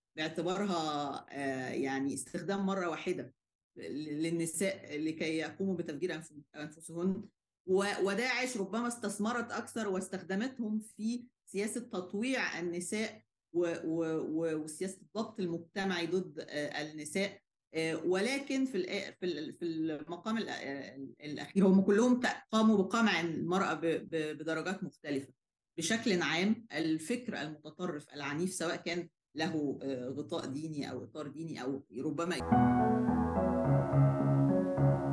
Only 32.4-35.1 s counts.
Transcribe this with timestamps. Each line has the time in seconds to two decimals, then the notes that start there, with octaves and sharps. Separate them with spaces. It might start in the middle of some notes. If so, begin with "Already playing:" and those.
Already playing: E2
32.51 B2 F#5
32.79 A3
33.08 E2
33.36 F#3 E5
33.65 C#2
33.93 C#2
34.20 C#3
34.49 F#3
34.77 C#2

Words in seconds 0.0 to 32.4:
باعتبارها يعني استخدام مرة واحدة للنساء لكي يقوموا بتفجير أنفسهن. وداعش ربما استثمرت أكثر واستخدمتهم في سياسة تطويع النساء وسياسة الضبط المجتمعي ضد النساء ولكن في في المقام الأخير هم كلهم قاموا بقمع المرأة بدرجات مختلفة. بشكل عام الفكر المتطرف العنيف سواء كان له غطاء ديني أو إطار ديني أو ربما